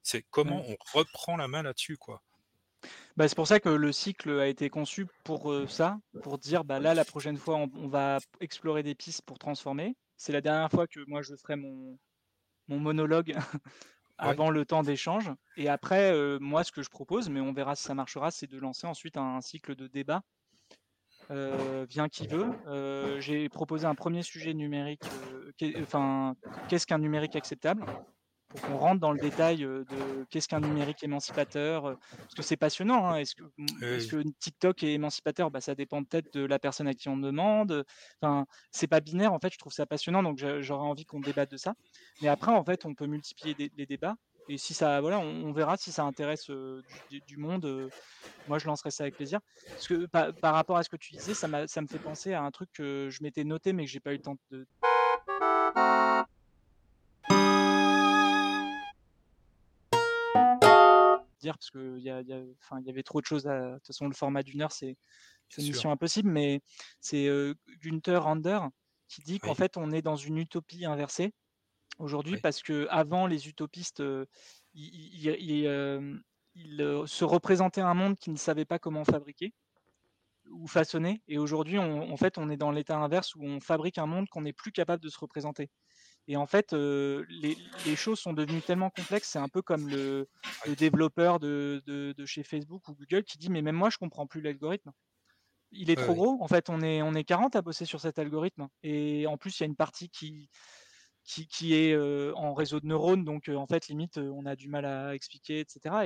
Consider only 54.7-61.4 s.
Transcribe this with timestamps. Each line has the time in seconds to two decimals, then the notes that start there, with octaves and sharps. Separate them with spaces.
54.83 A#4 B4 F#5 G#5 C6
55.28 G4 C#5
55.41 E4 G4 A4 F#5
55.76 A3 C4 F#4 F#5 A#5 F6
57.30 G3 D4 G#5 D#6
59.93 A#4
60.35 B3
60.62 F#4 G#4 D#5 F5 A5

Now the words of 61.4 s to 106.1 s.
dire parce que y, a, y, a, enfin, il y avait trop de choses. À, de toute façon, le format d'une heure, c'est une mission impossible. Mais c'est euh, Gunther Rander qui dit qu'en oui. fait, on est dans une utopie inversée aujourd'hui oui. parce que avant, les utopistes, ils, ils, euh, ils se représentaient un monde qu'ils ne savaient pas comment fabriquer ou façonner. Et aujourd'hui, en fait, on est dans l'état inverse où on fabrique un monde qu'on n'est plus capable de se représenter. Et en fait, euh, les, les, choses sont devenues tellement complexes. C'est un peu comme le, le développeur de, de, de, chez Facebook ou Google qui dit mais même moi je comprends plus l'algorithme. Il est ouais, trop oui. gros. En fait, on est on est 40 à bosser sur cet algorithme. Et en plus, il y a une partie qui qui, qui est euh, en réseau de neurones. Donc euh, en fait, limite, on a du mal à expliquer, etc.